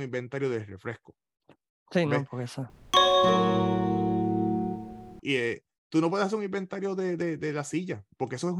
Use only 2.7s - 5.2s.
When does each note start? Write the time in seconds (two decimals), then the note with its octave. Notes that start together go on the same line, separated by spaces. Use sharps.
2.94 F#4 C#5 C6 C#6
3.24 A2 F#3 A#4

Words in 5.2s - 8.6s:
Y eh, tú no puedes hacer un inventario de, de, de la silla, porque eso